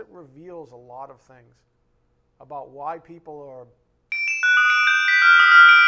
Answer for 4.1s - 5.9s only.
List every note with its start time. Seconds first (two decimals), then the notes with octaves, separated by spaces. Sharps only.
4.12 D7
4.28 E7
4.43 F#6
4.57 D#6
4.70 D7
4.87 G6
5.08 B6
5.22 F6
5.40 D#6
5.52 F6
5.69 D7